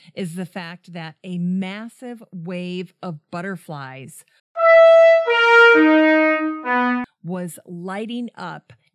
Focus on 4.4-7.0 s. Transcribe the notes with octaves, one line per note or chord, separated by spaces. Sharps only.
E5
A#4
D#4
B3